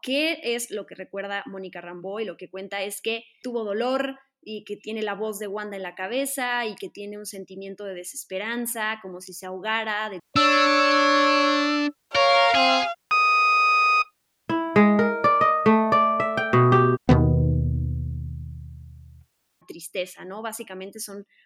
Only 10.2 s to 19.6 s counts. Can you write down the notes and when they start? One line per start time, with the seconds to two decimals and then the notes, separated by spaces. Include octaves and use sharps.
10.36 D4 C#5 E6
12.15 A#4 C#5 F5
12.55 C4 G#4
13.11 D#6
14.49 E4
14.76 G#3
14.99 A#4
15.24 D5
15.41 D#5
15.66 A3
15.92 D5
16.20 E5
16.37 G5
16.53 B2
16.72 G4
17.09 D#2 B2 D#3 B3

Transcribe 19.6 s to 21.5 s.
tristeza, ¿no? Básicamente son